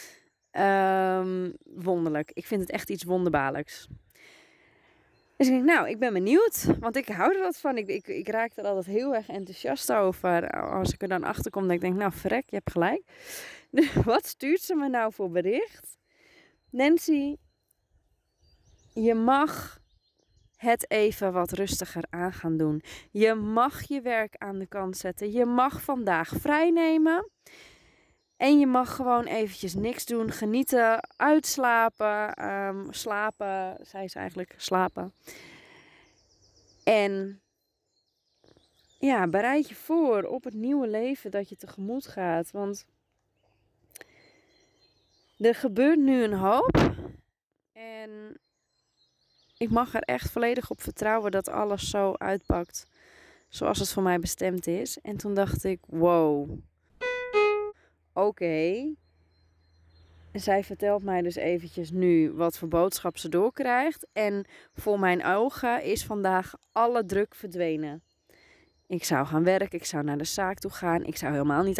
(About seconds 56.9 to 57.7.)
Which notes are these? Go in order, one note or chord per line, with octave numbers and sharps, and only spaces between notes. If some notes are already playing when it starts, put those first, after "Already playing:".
B4
G#4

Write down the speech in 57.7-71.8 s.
oké zij vertelt mij dus eventjes nu wat voor boodschap ze doorkrijgt. En voor mijn ogen is vandaag alle druk verdwenen. Ik zou gaan werken, ik zou naar de zaak toe gaan, ik zou helemaal niet